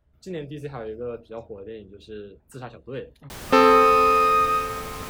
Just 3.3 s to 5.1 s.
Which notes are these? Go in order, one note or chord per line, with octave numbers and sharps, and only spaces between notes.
C4 A4 D#6